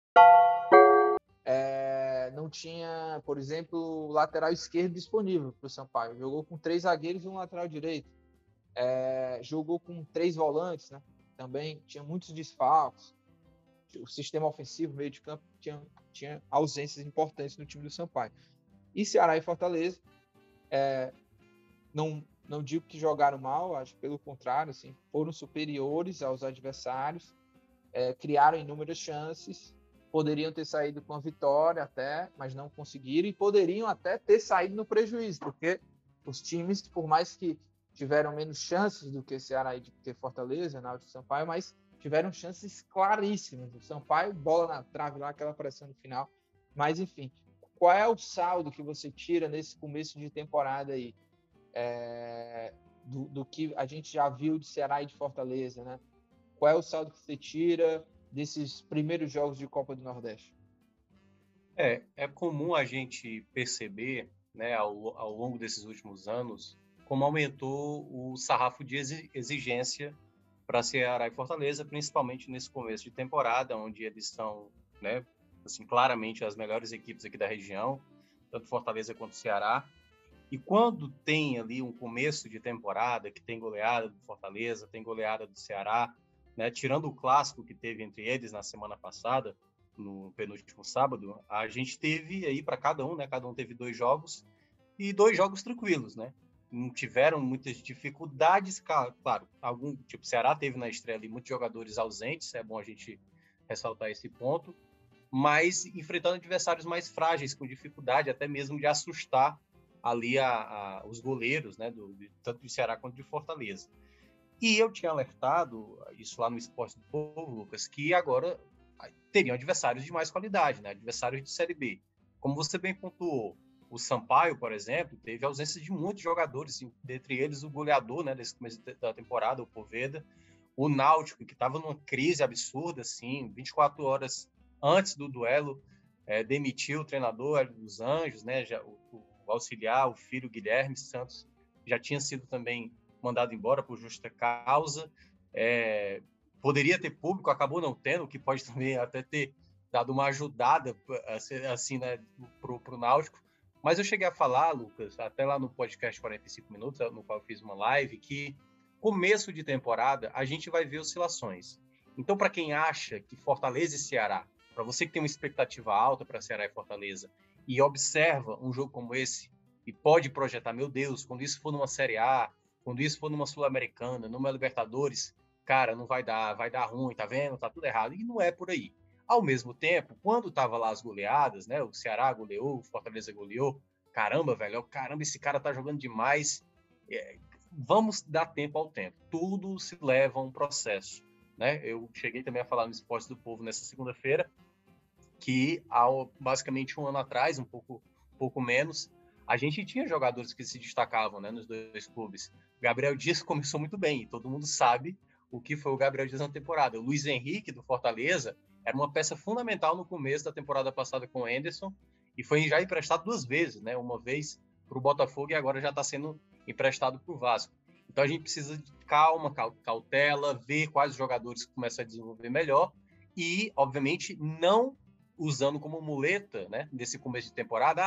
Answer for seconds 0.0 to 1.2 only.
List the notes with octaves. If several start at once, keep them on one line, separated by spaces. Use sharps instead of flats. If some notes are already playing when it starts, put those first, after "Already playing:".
B4 F5 A5 C#6
F4 G#4 C#5 F#5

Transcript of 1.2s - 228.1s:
É, não tinha, por exemplo, lateral esquerdo disponível para o Sampaio. Jogou com três zagueiros e um lateral direito. É, jogou com três volantes, né? Também tinha muitos desfalques. O sistema ofensivo, meio de campo, tinha, tinha ausências importantes no time do Sampaio. E Ceará e Fortaleza, é, não, não digo que jogaram mal, acho pelo contrário, assim, foram superiores aos adversários, é, criaram inúmeras chances, poderiam ter saído com a vitória até, mas não conseguiram, e poderiam até ter saído no prejuízo, porque os times, por mais que tiveram menos chances do que Ceará e do que Fortaleza, Náutico e Sampaio, mas tiveram chances claríssimas. O Sampaio, bola na trave lá, aquela pressão no final. Mas, enfim, qual é o saldo que você tira nesse começo de temporada aí? É, do, do, que a gente já viu de Ceará e de Fortaleza, né? Qual é o saldo que você tira desses primeiros jogos de Copa do Nordeste? É, é comum a gente perceber, né, ao, ao longo desses últimos anos, como aumentou o sarrafo de exigência para Ceará e Fortaleza, principalmente nesse começo de temporada, onde eles estão né, assim, claramente as melhores equipes aqui da região, tanto Fortaleza quanto Ceará. E quando tem ali um começo de temporada, que tem goleada do Fortaleza, tem goleada do Ceará, né, tirando o clássico que teve entre eles na semana passada, no penúltimo sábado, a gente teve aí para cada um, né, cada um teve dois jogos e dois jogos tranquilos, né? Não tiveram muitas dificuldades, claro, algum tipo Ceará teve na estreia ali muitos jogadores ausentes, é bom a gente ressaltar esse ponto, mas enfrentando adversários mais frágeis, com dificuldade até mesmo de assustar ali a, a, os goleiros, né, do, de, tanto de Ceará quanto de Fortaleza. E eu tinha alertado, isso lá no Esporte do Povo, Lucas, que agora teriam adversários de mais qualidade, né, adversários de Série B. Como você bem pontuou, o Sampaio, por exemplo, teve ausência de muitos jogadores, dentre eles o goleador né, desse começo da temporada, o Poveda, o Náutico, que estava numa crise absurda, assim, 24 horas antes do duelo, é, demitiu o treinador dos Anjos, né, já, o, auxiliar, o filho Guilherme Santos, já tinha sido também mandado embora por justa causa. É, poderia ter público, acabou não tendo, o que pode também até ter dado uma ajudada assim, né, para o Náutico. Mas eu cheguei a falar, Lucas, até lá no podcast 45 Minutos, no qual eu fiz uma live, que começo de temporada a gente vai ver oscilações. Então, para quem acha que Fortaleza e Ceará, para você que tem uma expectativa alta para Ceará e Fortaleza, e observa um jogo como esse e pode projetar, meu Deus, quando isso for numa Série A, quando isso for numa Sul-Americana, numa Libertadores, cara, não vai dar, vai dar ruim, tá vendo? Tá tudo errado. E não é por aí. Ao mesmo tempo, quando tava lá as goleadas, né? O Ceará goleou, o Fortaleza goleou. Caramba, velho, caramba, esse cara tá jogando demais. É, vamos dar tempo ao tempo. Tudo se leva a um processo. Né? Eu cheguei também a falar no Esporte do Povo nessa segunda-feira que há basicamente um ano atrás, um pouco, pouco menos, a gente tinha jogadores que se destacavam né, nos dois clubes. Gabriel Dias começou muito bem, todo mundo sabe o que foi o Gabriel Dias na temporada. O Luiz Henrique, do Fortaleza, era uma peça fundamental no começo da temporada passada com o Anderson e foi já emprestado duas vezes, né? Uma vez para o Botafogo e agora já está sendo emprestado para o Vasco. Então a gente precisa de calma, cautela, ver quais jogadores começam a desenvolver melhor e, obviamente, não usando como muleta, né, desse começo de temporada.